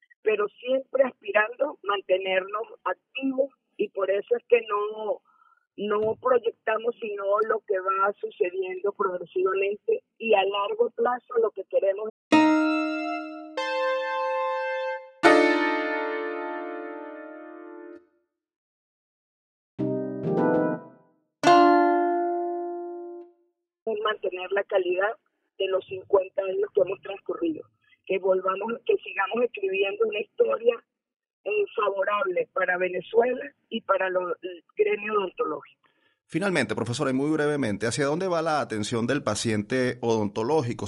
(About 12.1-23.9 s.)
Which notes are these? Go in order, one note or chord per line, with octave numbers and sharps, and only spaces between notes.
D#4 F5 E6
C5 A5
D4 D#4 F4 A4 D#5
C3 G3 D#4
D#3 F3 G#3 A#3 G4
B3 C4 D#4 E4 A4 B4
D#4 B4
D4 F4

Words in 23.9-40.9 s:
es mantener la calidad de los 50 años que hemos transcurrido, que volvamos, que sigamos escribiendo una historia eh, favorable para Venezuela y para los, el gremio odontológico. Finalmente, profesora, y muy brevemente, ¿hacia dónde va la atención del paciente odontológico?